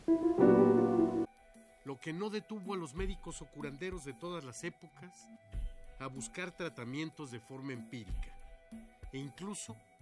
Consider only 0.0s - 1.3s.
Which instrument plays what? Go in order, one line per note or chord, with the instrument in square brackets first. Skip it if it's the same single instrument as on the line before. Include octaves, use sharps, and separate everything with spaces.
[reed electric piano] E4
F4
[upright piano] A#2 F#3 B3 D4 F#4 [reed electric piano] G4
[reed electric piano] G4
F4
E4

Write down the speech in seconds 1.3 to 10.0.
lo que no detuvo a los médicos o curanderos de todas las épocas a buscar tratamientos de forma empírica e incluso